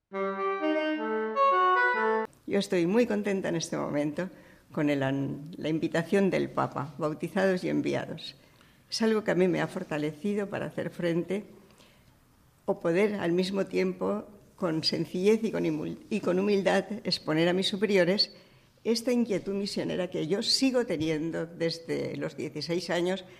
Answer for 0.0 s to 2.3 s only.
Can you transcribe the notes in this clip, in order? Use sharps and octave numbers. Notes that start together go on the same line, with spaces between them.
G3
G4
D#4
D#4
A3
C#5
F#4
B4
A3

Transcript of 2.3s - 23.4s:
Yo estoy muy contenta en este momento con la invitación del Papa, bautizados y enviados. Es algo que a mí me ha fortalecido para hacer frente o poder al mismo tiempo, con sencillez y con humildad, exponer a mis superiores esta inquietud misionera que yo sigo teniendo desde los 16 años